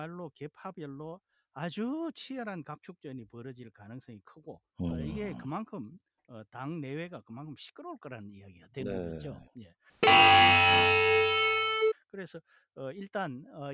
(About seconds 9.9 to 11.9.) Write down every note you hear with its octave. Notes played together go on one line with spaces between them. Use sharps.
A4 G5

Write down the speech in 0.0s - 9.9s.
그야말로 계파별로 아주 치열한 각축전이 벌어질 가능성이 크고 어, 음. 이게 그만큼 어, 당 내외가 그만큼 시끄러울 거라는 이야기가 되는 네. 거죠. 예.